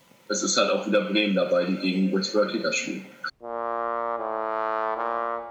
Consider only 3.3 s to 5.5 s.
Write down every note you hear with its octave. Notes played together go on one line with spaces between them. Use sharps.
A#2
A2
A#2